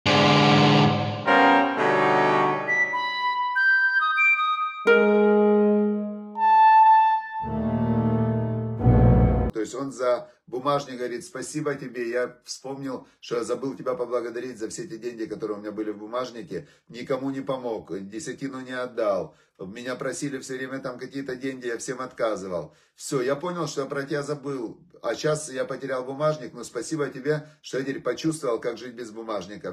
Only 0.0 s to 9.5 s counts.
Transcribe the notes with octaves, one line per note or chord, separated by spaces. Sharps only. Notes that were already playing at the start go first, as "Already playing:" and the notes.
G#2 D3
G3 B3 C#4 F4 A#4 C5
B2 D3 G3 A3 D#4 C#5
B6
B5
G6
D#6
D7
D#6
G#3 A#4
A5
A5
D#2 A#2 D#3 A3
F1 A#1 G#2 B2 F3 B3